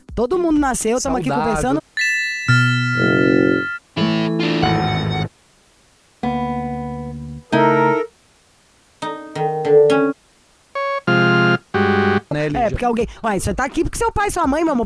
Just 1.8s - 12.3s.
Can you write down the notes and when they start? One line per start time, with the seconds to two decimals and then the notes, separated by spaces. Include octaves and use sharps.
1.97 A6 B6 E7
2.48 B2 F6 A6
2.95 F#1
3.97 E3 A3 E4 A4
4.40 D4 F4
4.63 G#1 E2 A2 F#5
6.23 D2 A#3 B3
7.52 C#3 A3 D#4 E4 A4 A#4
9.02 D#4
9.35 D#3
9.65 D3
9.90 C#4
10.75 C#5
11.07 C3 F3 G#3 F4 F6
11.74 G2 G#3 F#4 G4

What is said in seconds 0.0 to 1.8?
Todo mundo nasceu, estamos aqui conversando.